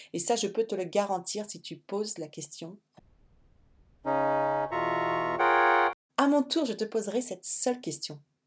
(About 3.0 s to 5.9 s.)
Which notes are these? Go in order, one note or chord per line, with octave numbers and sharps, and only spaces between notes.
C#3 C#4 D#4
E2 B2 F4 E5 A#5 C#6
F4 G#4 A#4 C#5 F#5 G5